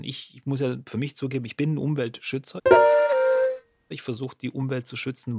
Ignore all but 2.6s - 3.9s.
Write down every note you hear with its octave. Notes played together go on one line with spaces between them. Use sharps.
C5
A#4 E5
D5
D5
C5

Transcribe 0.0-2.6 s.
Ich, ich muss ja für mich zugeben, ich bin ein Umweltschützer.